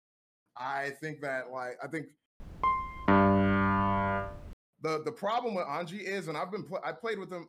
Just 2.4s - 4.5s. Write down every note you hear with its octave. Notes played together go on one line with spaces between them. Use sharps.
C6
G2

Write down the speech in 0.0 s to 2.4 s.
I think that like I think